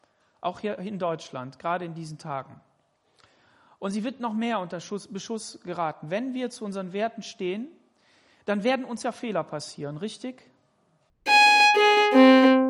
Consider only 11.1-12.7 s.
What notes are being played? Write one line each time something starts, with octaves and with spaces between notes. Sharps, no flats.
G#5
G#4
C4